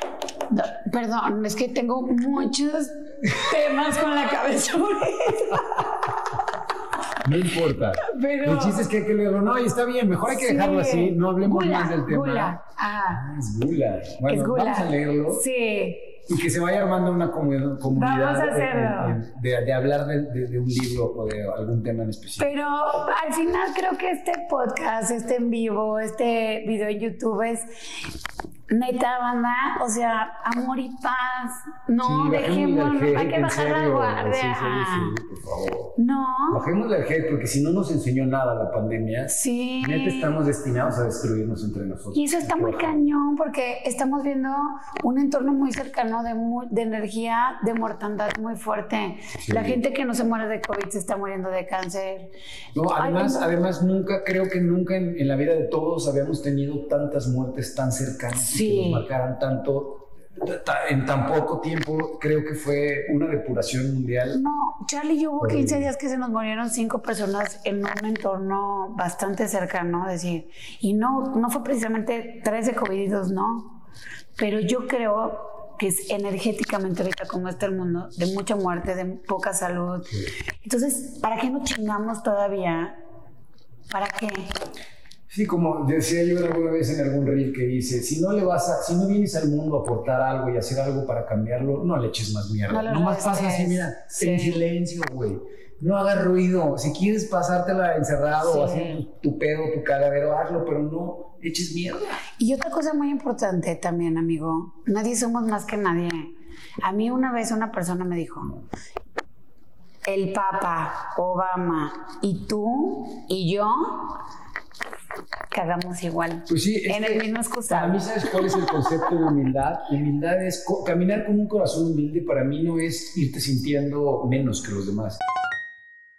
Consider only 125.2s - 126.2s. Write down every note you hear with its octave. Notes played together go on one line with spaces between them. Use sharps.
F#5
C6
F#5
F6
A#6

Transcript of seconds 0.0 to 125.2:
No, perdón, es que tengo muchos temas con la cabeza. No importa. Pero- El chiste es que hay que leerlo. No, y está bien, mejor hay que Sí. dejarlo así. No hablemos Gula, más del tema. Gula. Ajá. Ah, es gula. Bueno, es gula. vamos a leerlo. Sí. Y que se vaya armando una comunidad, comunidad Vamos a hacerlo. de, de hablar de, de- de un libro o de algún tema en específico. Pero al final creo que este podcast, este en vivo, este video en YouTube es neta banda, o sea, amor y paz. No, Sí, dejemos, hay que bajar la guardia. Sí, sí, sí, por favor. No, Bajémosle al hate porque si no nos enseñó nada la pandemia, sí. neta estamos destinados a destruirnos entre nosotros. Y eso está muy cañón porque estamos viendo un entorno muy cercano de, mu- de energía, de mortandad muy fuerte. La gente que no se muere de COVID se está muriendo de cáncer. No, además, Ay, además nunca, creo que nunca en, en la vida de todos habíamos tenido tantas muertes tan cercanas Sí. que nos marcaran tanto ta- en tan poco tiempo. Creo que fue una depuración mundial. No, Charlie, yo hubo Horrible. 15 días que se nos murieron cinco personas en un entorno bastante cercano, es decir, y no, no fue precisamente 13 COVID y dos, no, pero yo creo que es energéticamente ahorita como está el mundo, de mucha muerte, de poca salud. Entonces, ¿para qué nos chingamos todavía? ¿Para qué? Sí, como decía yo alguna vez en algún reel que dice, si no le vas a, si no vienes al mundo a aportar algo y hacer algo para cambiarlo, no le eches más mierda. No le No más pasa así, mira, Sí. en silencio, güey. No hagas ruido. Si quieres pasártela encerrado o haciendo tu, tu pedo, tu cagadero, hazlo, pero no eches mierda. Y otra cosa muy importante también, amigo, nadie somos más que nadie. A mí una vez una persona me dijo, el Papa, Obama y tú y yo cagamos igual. Pues sí, en que el mismo excusado. Para mí, ¿sabes cuál es el concepto de humildad? Humildad es co- caminar con un corazón humilde. Para mí no es irte sintiendo menos que los demás.